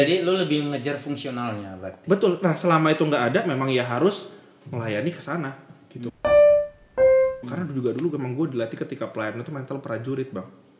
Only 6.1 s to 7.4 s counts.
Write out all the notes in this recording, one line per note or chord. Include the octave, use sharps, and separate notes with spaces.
D5
C5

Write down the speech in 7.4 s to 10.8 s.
Karena juga dulu memang gue dilatih ketika pelayanan itu mental prajurit bang.